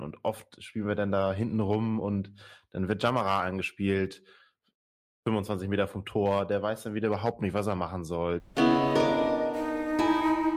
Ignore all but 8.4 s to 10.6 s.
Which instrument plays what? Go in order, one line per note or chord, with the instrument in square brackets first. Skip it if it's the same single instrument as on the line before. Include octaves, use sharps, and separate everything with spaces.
[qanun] C#3 B3 E4 [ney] D#5
[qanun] D4 D6 [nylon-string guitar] A#4
[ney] D#4
[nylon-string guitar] E4 G#5 A5